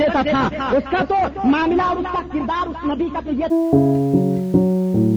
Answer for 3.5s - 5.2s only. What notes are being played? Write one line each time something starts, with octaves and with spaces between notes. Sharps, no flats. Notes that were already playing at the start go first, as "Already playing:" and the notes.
Already playing: E4
C#3
F#3
F#3
A2